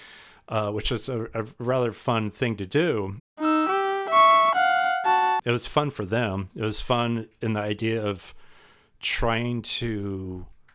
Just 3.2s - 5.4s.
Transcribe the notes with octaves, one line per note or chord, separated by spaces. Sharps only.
D#4 E6
G4
E5 C#6
F5 F#5
F#4 A5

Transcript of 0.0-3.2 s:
uh, which was a, a rather fun thing to do.